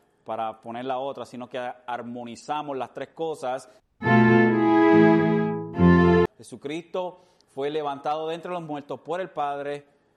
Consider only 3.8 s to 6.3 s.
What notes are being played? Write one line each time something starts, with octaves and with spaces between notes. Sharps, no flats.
B2 A3 F4 A4
E4 G#4
A2 E3 A3
F2 C3 F3 F4 A4